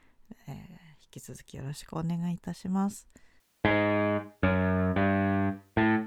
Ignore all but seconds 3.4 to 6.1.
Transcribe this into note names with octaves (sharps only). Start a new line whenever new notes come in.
G#2
F#2
G2
A2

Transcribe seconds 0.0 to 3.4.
えー、引き続きよろしくお願いいたします。